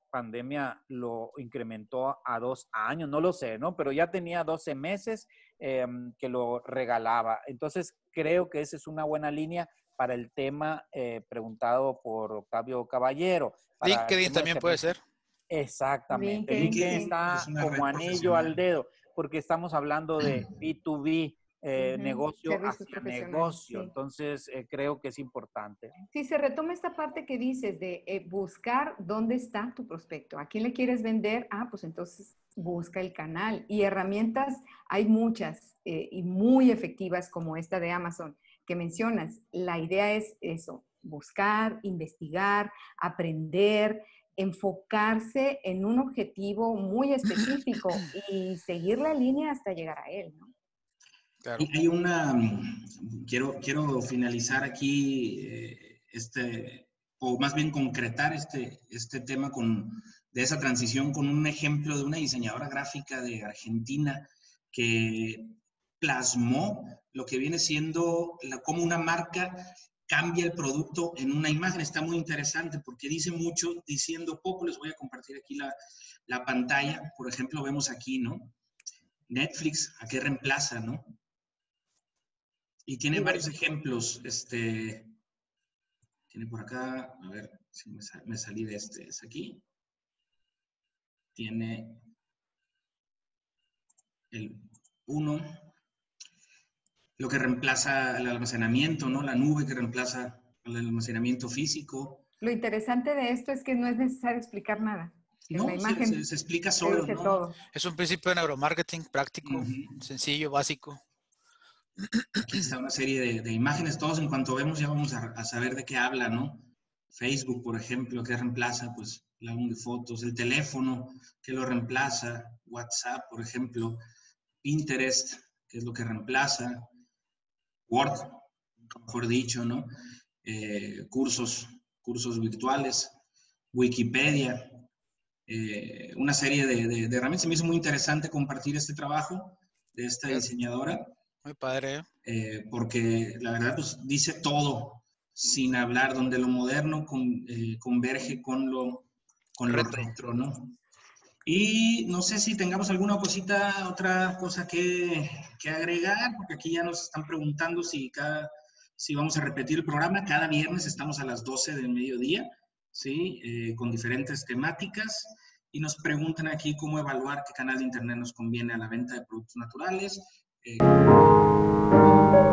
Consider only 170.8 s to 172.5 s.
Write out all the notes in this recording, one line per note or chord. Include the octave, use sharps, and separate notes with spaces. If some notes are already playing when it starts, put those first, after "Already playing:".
Already playing: F2 C#3 F3 G#3 D#5
G#2 D#3 G#3
G#2 D#3 G3
C#5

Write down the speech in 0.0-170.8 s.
pandemia lo incrementó a dos años, no lo sé, ¿no? Pero ya tenía 12 meses em, que lo regalaba. Entonces, creo que esa es una buena línea para el tema eh, preguntado por Octavio Caballero. LinkedIn también puede ser. Exactamente. LinkedIn, está como anillo al dedo porque estamos hablando de B2B, eh, negocio hacia negocio. Entonces, eh, creo que es importante. Sí, se retoma esta parte que dices de eh, buscar dónde está tu prospecto. ¿A quién le quieres vender? Ah, pues entonces busca el canal. Y herramientas hay muchas y muy efectivas como esta de Amazon que mencionas. La idea es eso, buscar, investigar, aprender, enfocarse en un objetivo muy específico y seguir la línea hasta llegar a él, ¿no? Hay una, quiero, quiero finalizar aquí eh, este, o más bien concretar este, este tema con, de esa transición con un ejemplo de una diseñadora gráfica de Argentina que plasmó lo que viene siendo la, como una marca cambia el producto en una imagen. Está muy interesante porque dice mucho, diciendo poco. Les voy a compartir aquí la, la pantalla. Por ejemplo, vemos aquí, ¿no? Netflix, ¿a qué reemplaza, no? Y tiene varios ejemplos. Este, tiene por acá, a ver si me, me salí de este, es aquí. Tiene el 1, lo que reemplaza el almacenamiento, ¿no? La nube que reemplaza el almacenamiento físico. Lo interesante de esto es que no es necesario explicar nada. No, la imagen se, explica solo. ¿no? Es un principio de neuromarketing práctico, sencillo, básico. Aquí está una serie de, imágenes, todos en cuanto vemos ya vamos a, saber de qué habla, ¿no? Facebook, por ejemplo, que reemplaza pues el álbum de fotos, el teléfono que lo reemplaza, WhatsApp, por ejemplo, Pinterest, que es lo que reemplaza, Word, mejor dicho, ¿no? Eh, cursos, cursos virtuales, Wikipedia, eh, una serie de, herramientas. Se me hizo muy interesante compartir este trabajo de esta diseñadora. Muy padre. ¿eh? porque la verdad, pues dice todo sin hablar, donde lo moderno converge con lo, con lo retro, ¿no? Y no sé si tengamos alguna cosita, otra cosa que, que, agregar, porque aquí ya nos están preguntando si, cada, si vamos a repetir el programa. Cada viernes estamos a las 12 del mediodía, ¿sí? Eh, con diferentes temáticas. Y nos preguntan aquí cómo evaluar qué canal de Internet nos conviene a la venta de productos naturales. Eh,